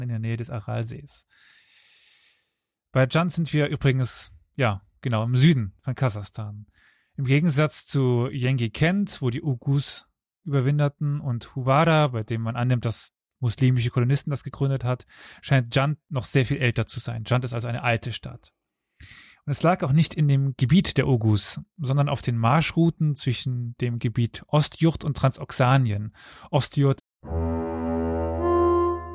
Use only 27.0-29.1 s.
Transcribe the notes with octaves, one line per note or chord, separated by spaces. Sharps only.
E2
F4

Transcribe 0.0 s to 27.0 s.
in der Nähe des Aralsees. Bei Jant sind wir übrigens, ja, genau, im Süden von Kasachstan. Im Gegensatz zu Yengi Kent, wo die Ugus überwinterten, und Huvada, bei dem man annimmt, dass muslimische Kolonisten das gegründet hat, scheint Jant noch sehr viel älter zu sein. Jant ist also eine alte Stadt. Und es lag auch nicht in dem Gebiet der Ogus, sondern auf den Marschrouten zwischen dem Gebiet Ostjurt und Transoxanien. Ostjurt